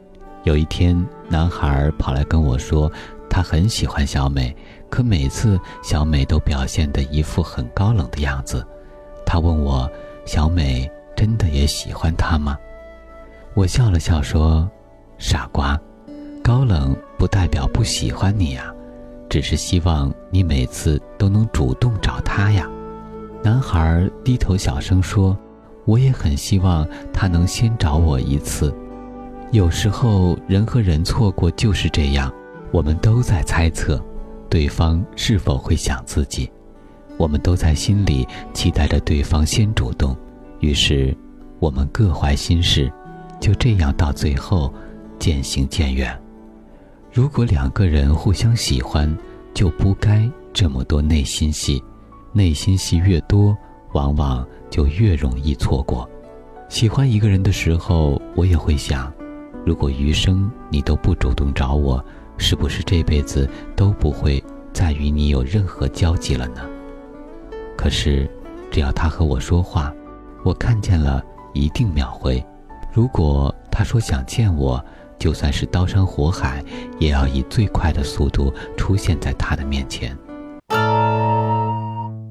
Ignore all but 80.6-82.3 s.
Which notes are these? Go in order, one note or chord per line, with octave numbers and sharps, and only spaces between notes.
A2 A4 D5 A#5 F6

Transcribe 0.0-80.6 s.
有一天，男孩跑来跟我说，他很喜欢小美，可每次小美都表现得一副很高冷的样子。他问我，小美真的也喜欢他吗？我笑了笑说。傻瓜，高冷不代表不喜欢你呀，只是希望你每次都能主动找他呀。男孩低头小声说：“我也很希望他能先找我一次。”有时候人和人错过就是这样，我们都在猜测，对方是否会想自己，我们都在心里期待着对方先主动，于是我们各怀心事，就这样到最后。渐行渐远。如果两个人互相喜欢，就不该这么多内心戏。内心戏越多，往往就越容易错过。喜欢一个人的时候，我也会想：如果余生你都不主动找我，是不是这辈子都不会再与你有任何交集了呢？可是，只要他和我说话，我看见了一定秒回。如果他说想见我，就算是刀山火海，也要以最快的速度出现在他的面前。